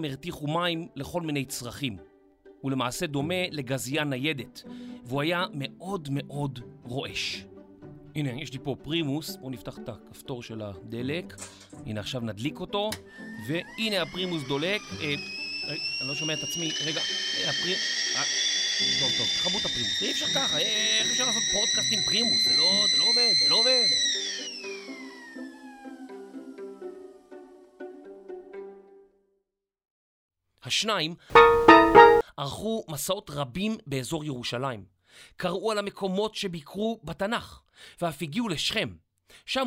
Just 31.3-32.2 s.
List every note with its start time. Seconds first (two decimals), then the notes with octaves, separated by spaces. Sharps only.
31.35 A#4 A5 C#6 D#6
31.68 E4 A4 A5 A#5 D#6
31.95 G#4 A#4 A#5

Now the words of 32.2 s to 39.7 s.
ערכו מסעות רבים באזור ירושלים. קראו על המקומות שביקרו בתנ"ך, ואף הגיעו לשכם. שם